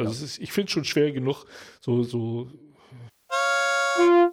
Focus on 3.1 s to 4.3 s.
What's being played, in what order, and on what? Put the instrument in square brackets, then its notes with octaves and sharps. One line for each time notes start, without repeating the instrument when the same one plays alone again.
[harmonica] C#5 F5
[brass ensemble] F4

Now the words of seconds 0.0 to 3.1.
Also ja. ist, ich finde schon schwer genug, so, so